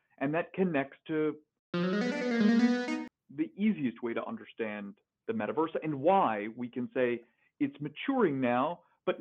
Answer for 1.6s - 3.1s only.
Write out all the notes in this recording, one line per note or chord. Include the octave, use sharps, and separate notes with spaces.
F3
F#3
G#3
B3
D4
B3
A#3
G#3
A#3
B3
D#4